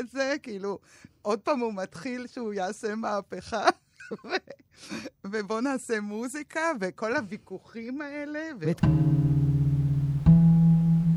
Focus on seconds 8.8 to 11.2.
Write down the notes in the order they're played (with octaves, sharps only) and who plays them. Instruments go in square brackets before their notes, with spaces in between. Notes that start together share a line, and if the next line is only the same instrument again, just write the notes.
[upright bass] D#2 C#3
E3